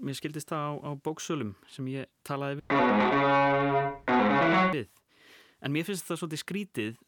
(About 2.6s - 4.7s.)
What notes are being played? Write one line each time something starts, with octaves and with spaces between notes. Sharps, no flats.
C#3
B2
G#2
B2
C#3
B2
G#2
C#3
E3
F#3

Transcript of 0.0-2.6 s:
mér skildist það á, á bóksölum sem ég talaði